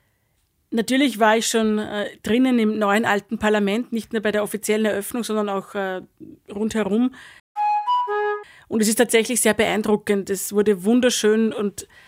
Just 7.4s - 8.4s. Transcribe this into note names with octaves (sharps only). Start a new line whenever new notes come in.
G#5
B5
G#4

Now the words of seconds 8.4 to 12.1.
Und es ist tatsächlich sehr beeindruckend. Es wurde wunderschön und